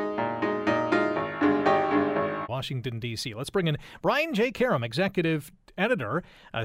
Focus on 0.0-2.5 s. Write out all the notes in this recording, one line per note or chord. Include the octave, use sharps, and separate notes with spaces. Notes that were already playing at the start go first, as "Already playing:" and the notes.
Already playing: G#3 D#4
A#2
G#3 D#4
A#2 D#4
G#3 D#4 F4
G#1
G2 D3 G#3
G#1 D#4 G4
G2 D3 G#3
G#1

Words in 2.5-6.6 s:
Washington, D.C.? Let's bring in Brian J. Karem, executive editor, uh,